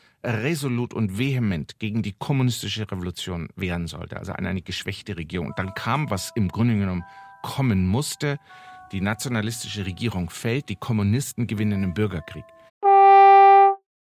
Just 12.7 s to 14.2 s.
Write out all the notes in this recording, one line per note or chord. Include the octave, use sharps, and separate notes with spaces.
G4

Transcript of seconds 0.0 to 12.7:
resolut und vehement gegen die kommunistische Revolution wehren sollte, also an eine geschwächte Regierung. Dann kam, was im Grunde genommen kommen musste, die nationalistische Regierung fällt, die Kommunisten gewinnen den Bürgerkrieg.